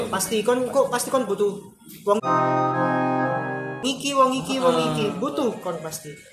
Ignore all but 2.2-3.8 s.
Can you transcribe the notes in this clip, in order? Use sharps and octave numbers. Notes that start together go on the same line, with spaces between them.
C3 F3 C4 D#4 D#6
D#6
C3 F3 C4 D#4 G#5
C3 D#3 G3 G#5